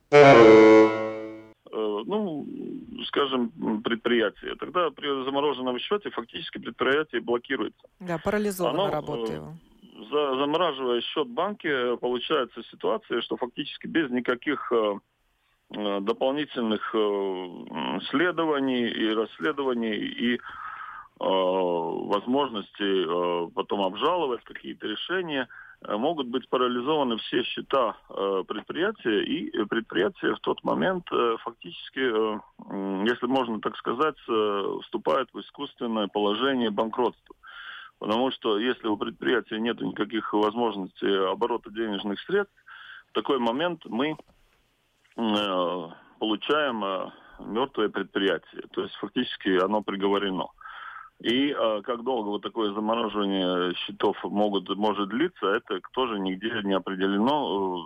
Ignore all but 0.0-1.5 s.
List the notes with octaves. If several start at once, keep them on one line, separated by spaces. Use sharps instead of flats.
D3
C#3
A#2
A2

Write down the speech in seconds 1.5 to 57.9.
ну, скажем, предприятие, тогда при замороженном счете фактически предприятие блокируется. Да, парализована работа его. замораживая счет банки, получается ситуация, что фактически без никаких Э, дополнительных э, следований и расследований и э, возможности потом обжаловать какие-то решения, могут быть парализованы все счета предприятия, и предприятие в тот момент фактически, если можно так сказать, вступает в искусственное положение банкротства. Потому что если у предприятия нет никаких возможностей оборота денежных средств, в такой момент мы Э, получаем э, мертвое предприятие. То есть фактически оно приговорено. И э, как долго вот такое замораживание счетов могут, может длиться, это тоже нигде не определено